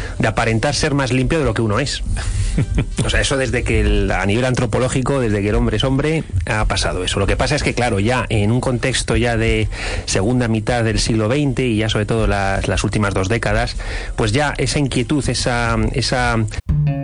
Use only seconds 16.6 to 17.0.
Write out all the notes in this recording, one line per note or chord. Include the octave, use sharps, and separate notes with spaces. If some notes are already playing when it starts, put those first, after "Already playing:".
D3
C#3